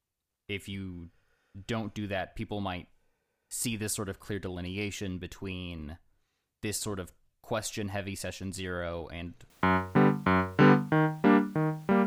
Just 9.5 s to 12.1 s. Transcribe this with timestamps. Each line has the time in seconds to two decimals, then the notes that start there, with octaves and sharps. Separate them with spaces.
9.63 F#2
9.95 D3 G3 B3
10.26 F#2
10.59 D3 G3 B3
10.92 D#3
11.24 G3 A#3 D4
11.55 D#3
11.89 G3 A#3